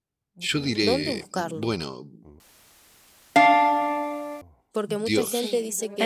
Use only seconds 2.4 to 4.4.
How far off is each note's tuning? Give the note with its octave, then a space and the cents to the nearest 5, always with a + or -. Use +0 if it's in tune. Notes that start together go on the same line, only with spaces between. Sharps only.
D4 +0 F5 +0